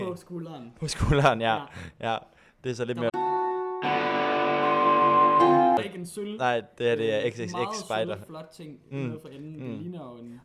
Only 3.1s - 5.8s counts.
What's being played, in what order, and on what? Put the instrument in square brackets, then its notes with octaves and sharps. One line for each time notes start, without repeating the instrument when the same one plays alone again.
[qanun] F#4 [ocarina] A5
[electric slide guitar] D3 B3 [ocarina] F#5
[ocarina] C6
[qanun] C4 F4 G5 [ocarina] G#5